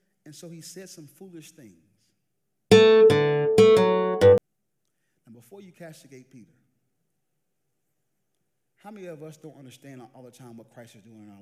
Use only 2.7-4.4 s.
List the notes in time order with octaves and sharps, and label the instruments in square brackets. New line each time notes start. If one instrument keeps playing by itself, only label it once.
[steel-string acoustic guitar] A3
D3
A3
F#3
G2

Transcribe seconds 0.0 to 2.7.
and so he said some foolish things.